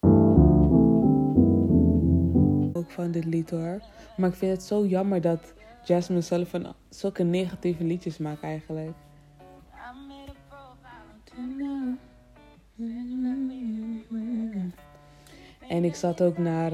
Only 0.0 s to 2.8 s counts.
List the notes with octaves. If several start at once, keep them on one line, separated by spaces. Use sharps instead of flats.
G2 E3 A3
D2 D3 F3
C3 E3 A3
D3 G3 C4
F#2 D#3 G#3 B3 E4
E2 C3 F3 A3 D4
F2 C3 E3
G2 D3 G3 B3